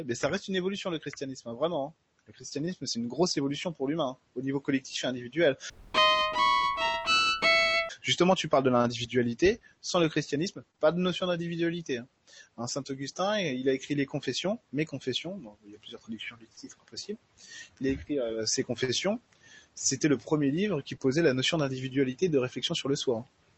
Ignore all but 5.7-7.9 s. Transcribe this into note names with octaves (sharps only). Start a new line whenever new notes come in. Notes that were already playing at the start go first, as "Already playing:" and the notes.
D#5 C6
B5 C#6
E5 A#5
E6 F#6
E5 C#7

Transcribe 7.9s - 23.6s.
Justement, tu parles de l'individualité. Sans le christianisme, pas de notion d'individualité. Saint Augustin, il a écrit les confessions, mes confessions. Bon, il y a plusieurs traductions du titre possible. Il a écrit euh, ses confessions. C'était le premier livre qui posait la notion d'individualité, de réflexion sur le soi.